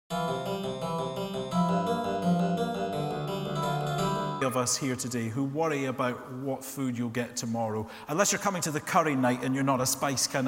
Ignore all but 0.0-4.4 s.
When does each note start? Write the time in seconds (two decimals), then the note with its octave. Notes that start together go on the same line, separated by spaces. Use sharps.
0.11 E3 F4
0.28 C3
0.46 G3
0.64 C3
0.82 E3
0.99 C3
1.16 G3
1.34 C3
1.51 F3 E4
1.69 G2
1.87 A#3
2.04 G2
2.22 F3
2.40 G2
2.57 A#3
2.75 G2
2.93 D3
3.11 D2
3.28 G3
3.46 D2
3.56 E4
3.63 D3 F4
3.81 D2
3.87 F4
3.98 G3 E4 G4
4.16 D2